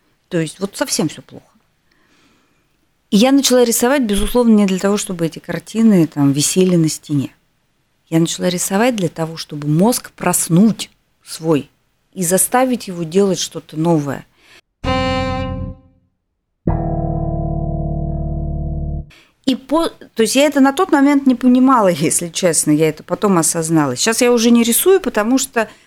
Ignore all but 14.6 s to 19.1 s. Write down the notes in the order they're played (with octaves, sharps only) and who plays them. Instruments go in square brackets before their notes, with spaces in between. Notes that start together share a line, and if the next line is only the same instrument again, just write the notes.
[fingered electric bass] E1 F#2 [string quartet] C4
[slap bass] D1 E3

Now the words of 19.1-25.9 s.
И по, то есть я это на тот момент не понимала, если честно, я это потом осознала. Сейчас я уже не рисую, потому что